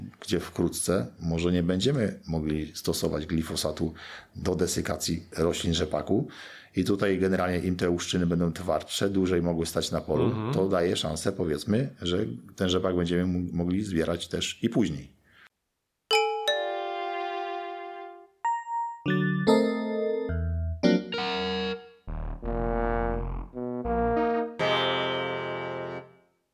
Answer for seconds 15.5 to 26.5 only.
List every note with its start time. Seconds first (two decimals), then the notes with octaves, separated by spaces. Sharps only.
16.11 A4 G#5 D7
16.48 F4 G4 D5
18.45 A#5
19.06 D3 F#3 A6
19.47 A3 C4 A4 A#4 D#5
20.29 E2
20.83 F3 F#3 A#3 C4 D4
21.14 A#4 F#5
22.07 D#1
22.44 F1 A#2
23.55 B2
23.85 A#1 A#3
24.16 D#4
24.59 F2 C3 G#3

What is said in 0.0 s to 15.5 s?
gdzie wkrótce może nie będziemy mogli stosować glifosatu do desykacji roślin rzepaku. I tutaj generalnie im te łuszczyny będą twardsze, dłużej mogły stać na polu, mhm. to daje szansę, powiedzmy, że ten rzepak będziemy mogli zbierać też i później.